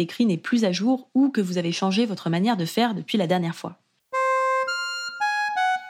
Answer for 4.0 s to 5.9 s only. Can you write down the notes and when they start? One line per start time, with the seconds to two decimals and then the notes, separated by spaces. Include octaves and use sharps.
4.13 C5
4.68 F6
5.21 G#5
5.56 F#5